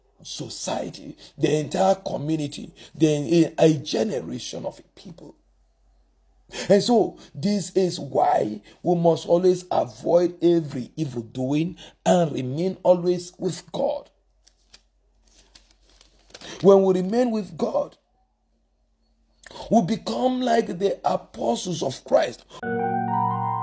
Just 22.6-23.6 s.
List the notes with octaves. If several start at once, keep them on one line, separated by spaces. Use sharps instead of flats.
A#2 F#3 A#3 F#5
G5
A#5
B5
C6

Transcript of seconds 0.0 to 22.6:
society, the entire community, the a generation of people. And so, this is why we must always avoid every evil doing and remain always with God. When we remain with God, we become like the apostles of Christ